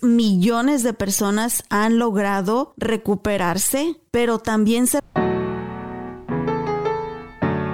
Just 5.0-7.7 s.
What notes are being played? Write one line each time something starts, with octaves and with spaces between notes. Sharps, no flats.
E2 B2 F#3 A3 F#4
E2 C#3 E3
A4
G#4
A4
F#2 D3 F#3 A3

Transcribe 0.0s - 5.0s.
millones de personas han logrado recuperarse, pero también se